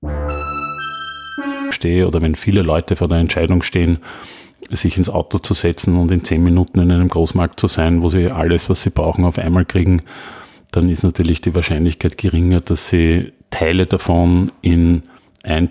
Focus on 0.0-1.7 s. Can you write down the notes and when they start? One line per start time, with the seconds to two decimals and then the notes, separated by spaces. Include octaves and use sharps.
0.02 D2
0.28 E6
0.78 G6
1.38 C#4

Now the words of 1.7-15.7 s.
stehe oder wenn viele Leute vor der Entscheidung stehen, sich ins Auto zu setzen und in zehn Minuten in einem Großmarkt zu sein, wo sie alles, was sie brauchen, auf einmal kriegen, dann ist natürlich die Wahrscheinlichkeit geringer, dass sie Teile davon in ein,